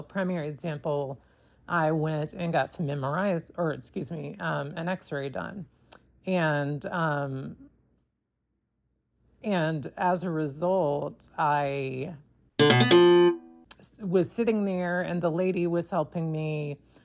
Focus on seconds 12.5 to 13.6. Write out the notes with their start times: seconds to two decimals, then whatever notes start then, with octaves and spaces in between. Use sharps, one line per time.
12.59 D3
12.70 B2
12.80 B3
12.91 F3